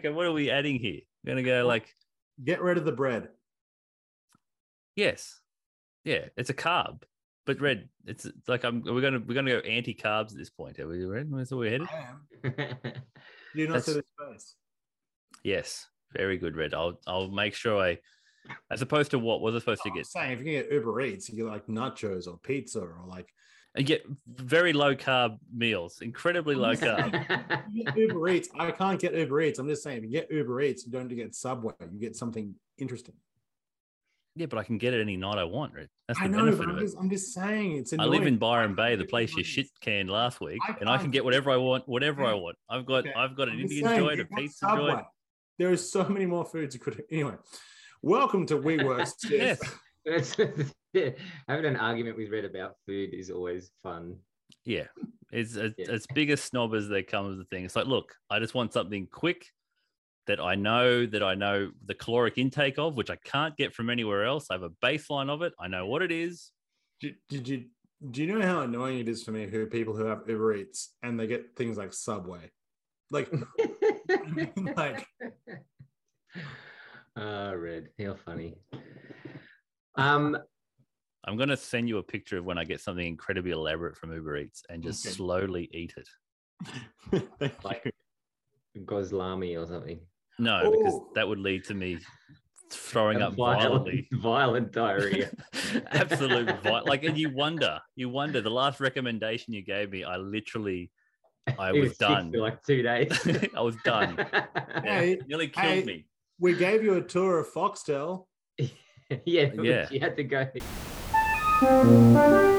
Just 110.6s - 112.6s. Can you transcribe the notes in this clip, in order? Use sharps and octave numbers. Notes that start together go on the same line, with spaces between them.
A5
D#6
C4
A#2
D4
G4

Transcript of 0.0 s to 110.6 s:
what are we adding here? We're gonna go like Get rid of the bread. yes, yeah, it's a carb, but red. It's it's like I'm we're gonna we're gonna go anti carbs at this point. Are we red? That's where we're headed. I am. Do you not That's- see this first? Yes, very good, red. I'll I'll make sure I, as opposed to what was I supposed to I'm get? saying if you can get Uber Eats, you get like nachos or pizza or like I get very low carb meals, incredibly low carb. you get Uber Eats. I can't get Uber Eats. I'm just saying, if you get Uber Eats, you don't get Subway. You get something interesting. Yeah, but I can get it any night I want. Red. That's the I know, benefit but of I'm it. just, I'm just saying it's. I live in Byron Bay, the place you shit canned last week, I and I can get whatever I want, whatever I want. I've got Okay. I've got an I'm Indian saying, joint, a pizza Subway. joint. There is so many more foods you could. Anyway, welcome to WeWorks. Yes. Yeah, Having an argument with Red about food is always fun. Yeah, it's as, Yeah. as big a snob as they come as the thing. It's like, look, I just want something quick that I know that I know the caloric intake of, which I can't get from anywhere else. I have a baseline of it. I know what it is. Did, did you do you know how annoying it is for me who people who have Uber Eats and they get things like Subway, like like Ah, Red, how funny. Um, I'm gonna send you a picture of when I get something incredibly elaborate from Uber Eats and just Okay. slowly eat it. Like- you. Goslami or something. No, because Oh. that would lead to me throwing up violent, violently. violent diarrhea. Absolute vi- like, and you wonder, you wonder. The last recommendation you gave me, I literally, I He was done. for like two days. I was done. Hey, Nearly killed hey. me. We gave you a tour of Foxtel. yeah, uh, Yeah. You had to go